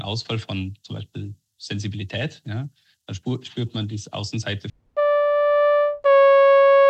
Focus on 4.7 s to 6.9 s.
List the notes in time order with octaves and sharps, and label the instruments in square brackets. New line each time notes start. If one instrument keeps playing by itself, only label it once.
[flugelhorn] D5
C#5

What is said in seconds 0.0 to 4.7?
Ausfall von zum Beispiel Sensibilität. Ja? Dann spürt man die Außenseite